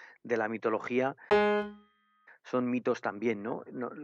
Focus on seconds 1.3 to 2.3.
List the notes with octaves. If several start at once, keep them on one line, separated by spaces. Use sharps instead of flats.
G#3